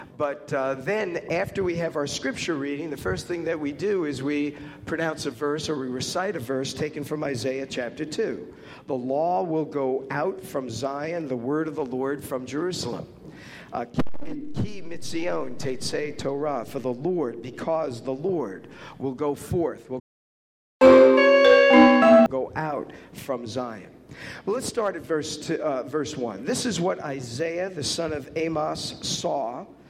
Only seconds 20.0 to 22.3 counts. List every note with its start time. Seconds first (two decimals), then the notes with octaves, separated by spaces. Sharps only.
20.81 C4 F4 G4 C5
21.17 C#5
21.45 B4
21.70 B3 D#4
22.02 A#3 E5